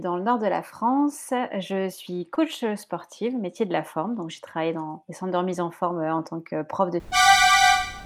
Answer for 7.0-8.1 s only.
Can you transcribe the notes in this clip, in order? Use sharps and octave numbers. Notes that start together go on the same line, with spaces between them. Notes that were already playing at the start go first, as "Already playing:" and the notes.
F#5 G5 D6 B6